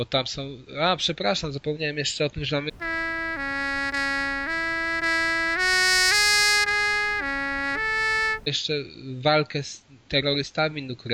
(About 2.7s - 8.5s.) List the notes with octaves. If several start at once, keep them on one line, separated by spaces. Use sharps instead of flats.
E4
C#4
C#4
E4
E4
F#4
G#4
G#4
C#4
A4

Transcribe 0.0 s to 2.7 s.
tam są, a przepraszam, zapomniałem jeszcze o tym, że mamy